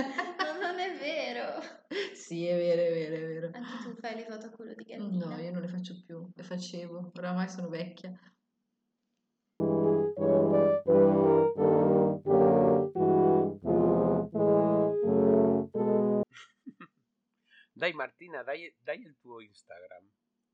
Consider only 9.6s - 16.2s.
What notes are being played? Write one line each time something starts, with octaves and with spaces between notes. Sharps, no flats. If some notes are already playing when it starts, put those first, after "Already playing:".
Already playing: G2 E3 G#3
G#4
G2 E3 G#3 C#5
D5
G2 E3 G3 B4
A#4
G2 D#3 G3 A#3 A4
F#2 D3 F#3 A#3 G4
G4
G2 E3 G#3 F#4
E2 C3 F3 G#3 F4
A2 E3 G#3
G#4
F#2 C#3 F#3 A3
B2 G#3 A4